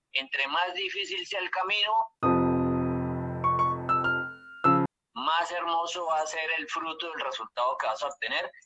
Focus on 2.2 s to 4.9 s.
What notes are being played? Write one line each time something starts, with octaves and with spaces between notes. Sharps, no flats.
F1 F2 C3 F3 D#6
C#6
C#6
E6
F6
C#3 F3 E6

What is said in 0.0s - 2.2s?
Entre más difícil sea el camino,